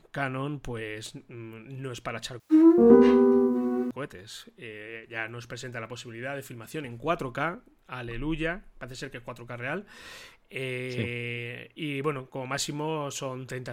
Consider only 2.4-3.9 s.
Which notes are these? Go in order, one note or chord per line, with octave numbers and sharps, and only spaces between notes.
D#4
E4
F4
A#3 F#4
B3 G4
F#4